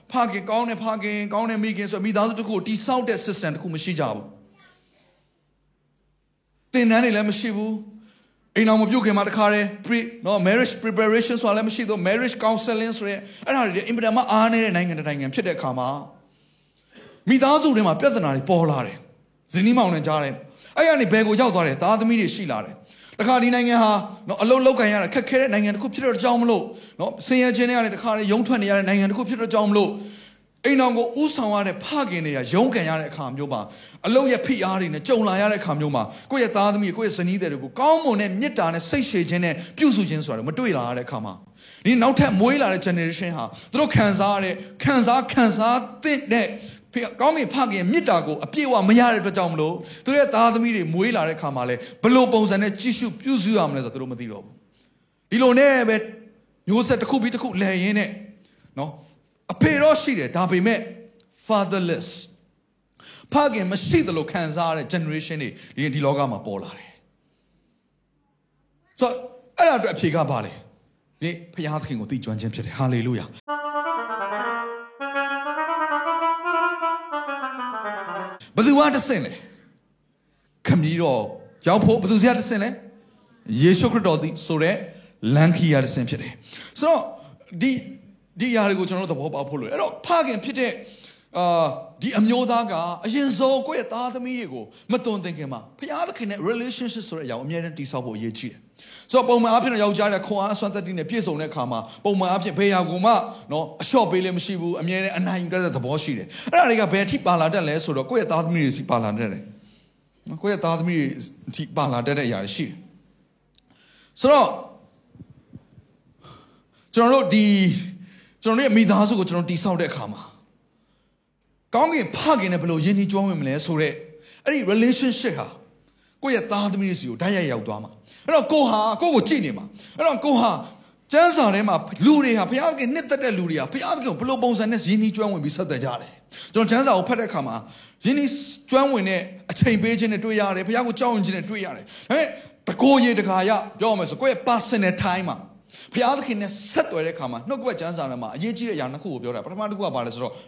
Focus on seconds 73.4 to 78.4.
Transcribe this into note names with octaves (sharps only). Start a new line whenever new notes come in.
D4
D4
D4
E4
A#3
A3
G3
G#3
B3
A#3
C#4
C#4
C#4
D4
D#4
E4
D#4
D4
E4
E4
F4
E4
F4
E4
D4
C#4
C4
B3
A3
G#3
G3
F3
G3
F#3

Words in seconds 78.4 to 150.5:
ဘယ်သူကတဆင့်လဲခမည်းတော်ရောက်ဖို့ဘယ်သူစီကတဆင့်လဲယေရှုခရစ်တော်သည်ဆိုတဲ့လမ်းခီးရတဆင့်ဖြစ်တယ်ဆိုတော့ဒီဒီຢာတွေကိုကျွန်တော်တို့သဘောပေါက်ဖို့လို့အဲ့တော့ဖခင်ဖြစ်တဲ့အာဒီအမျိုးသားက အရင်ဆုံးကိုယ့်ရဲ့သားသမီးတွေကိုမတွန်သင်ခင်မှာဖခင်သခင်နဲ့ relationship ဆိုတဲ့အရာကိုအမြဲတမ်းတည်ဆောက်ဖို့အရေးကြီးတယ်။ ဆိုတော့ပုံမှန်အားဖြင့်ယောက်ျားတဲ့ခွန်အားအစွမ်းသက်တည်နဲ့ပြည့်စုံတဲ့အခါမှာပုံမှန်အားဖြင့်ဘယ်ရာကိုမှနော်အလျှော့ပေးလည်းမရှိဘူးအမြဲတမ်းအနိုင်ယူတတ်တဲ့သဘောရှိတယ်။အဲ့ဒါတွေကဘယ်အထိပါလာတတ်လဲဆိုတော့ကိုယ့်ရဲ့သားသမီးတွေစီပါလာတတ်တယ်။နော်ကိုယ့်ရဲ့သားသမီးတွေအထိပါလာတတ်တဲ့အရာတွေရှိတယ်။ဆိုတော့ကျွန်တော်တို့ဒီကျွန်တော်တို့ရဲ့မိသားစုကိုကျွန်တော်တည်ဆောက်တဲ့အခါမှာကောင်းကင်ဖခင်နဲ့ဘယ်လိုယဉ်ကျေးကျွမ်းဝင်မလဲဆိုတော့ အဲ့ဒီ relationship ဟာ ကိုယ့်ရဲ့သားသမီးတွေစီကိုဓာတ်ရိုက်ရောက်သွားမှာအဲ့တော့ကိုဟာကိုကိုကြည့်နေမှာအဲ့တော့ကိုဟာကျမ်းစာထဲမှာလူတွေဟာဘုရားသခင်နှစ်သက်တဲ့လူတွေဟာဘုရားသခင်ကိုဘယ်လိုပုံစံနဲ့ယဉ်ကျေးကျွမ်းဝင်ပြီးဆက်သက်ကြတယ်ကျွန်တော်ကျမ်းစာကိုဖတ်တဲ့အခါမှာယဉ်ကျေးကျွမ်းဝင်တဲ့အချိန်ပေးခြင်းနဲ့တွေ့ရတယ်ဘုရားကိုကြောက်ရွံ့ခြင်းနဲ့တွေ့ရတယ်ဒါပေမဲ့တကိုးရေတကာရ ပြောရမယ်ဆိုကိုယ့်ရဲ့ personal time မှာ ဘုရားသခင်နဲ့ဆက်သွယ်တဲ့အခါမှာနှုတ်ကပတ်ကျမ်းစာထဲမှာအရေးကြီးတဲ့အရာနှစ်ခုကိုပြောတာပထမတစ်ခုကဘာလဲဆိုတော့